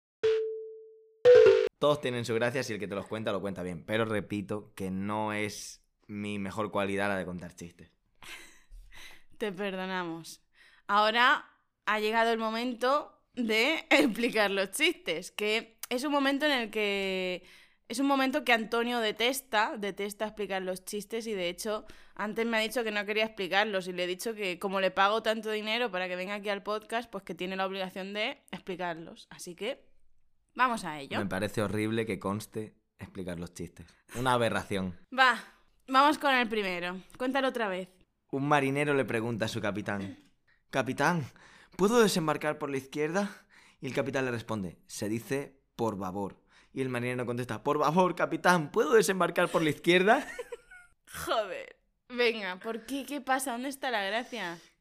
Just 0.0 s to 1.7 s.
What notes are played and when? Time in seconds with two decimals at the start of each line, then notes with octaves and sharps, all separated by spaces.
0.23 A4
1.25 B4
1.35 A4
1.46 G4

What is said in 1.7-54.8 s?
Todos tienen su gracia si el que te los cuenta lo cuenta bien. Pero repito que no es mi mejor cualidad la de contar chistes. Te perdonamos. Ahora ha llegado el momento de explicar los chistes, que es un momento en el que es un momento que Antonio detesta, detesta explicar los chistes y de hecho antes me ha dicho que no quería explicarlos y le he dicho que como le pago tanto dinero para que venga aquí al podcast, pues que tiene la obligación de explicarlos. Así que vamos a ello. Me parece horrible que conste explicar los chistes. Una aberración. Va, vamos con el primero. Cuéntalo otra vez. Un marinero le pregunta a su capitán, Capitán, ¿puedo desembarcar por la izquierda? Y el capitán le responde, se dice por babor. Y el marinero contesta, por favor, capitán, ¿puedo desembarcar por la izquierda? Joder. Venga, ¿por qué? ¿Qué pasa? ¿Dónde está la gracia?